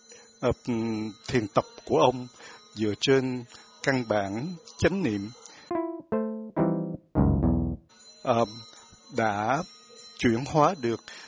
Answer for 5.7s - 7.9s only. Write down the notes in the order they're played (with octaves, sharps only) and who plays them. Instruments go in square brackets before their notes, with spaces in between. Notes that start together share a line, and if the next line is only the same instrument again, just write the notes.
[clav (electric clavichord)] E4 F4
A3 C5
E3 F3 G3 C4 D#4 E4
G1 C#2 F#2 D#3
B1 E2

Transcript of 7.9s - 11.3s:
uh, đã chuyển hóa được